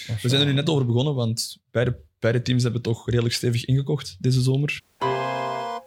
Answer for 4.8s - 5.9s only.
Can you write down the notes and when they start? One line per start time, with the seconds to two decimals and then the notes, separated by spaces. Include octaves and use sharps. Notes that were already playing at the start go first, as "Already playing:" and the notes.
5.01 C3 A#3 B4 C5 G#5 B5 C6